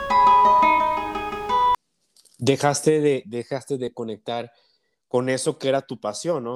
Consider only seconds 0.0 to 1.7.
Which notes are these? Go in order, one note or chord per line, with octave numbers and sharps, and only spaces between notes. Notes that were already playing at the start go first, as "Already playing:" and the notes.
Already playing: C#5
G#4 B5
G#4
D#5
D#4
D#4
G#4
G#4
G#4
B4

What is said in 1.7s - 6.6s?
Dejaste de, dejaste de conectar con eso que era tu pasión, ¿no?